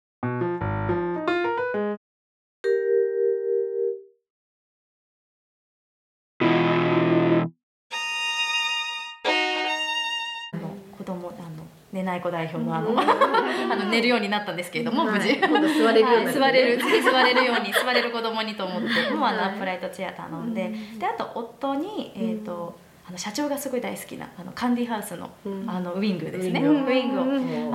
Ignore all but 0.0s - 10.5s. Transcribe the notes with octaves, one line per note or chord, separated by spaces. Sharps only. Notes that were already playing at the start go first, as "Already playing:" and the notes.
B2
F3
G#1
F3
D#4
F4
A#4
B4
G#3
G4 A#4
B2 E3 E4 F4 D#5
A#5 D#6
D#4 F#4
A#5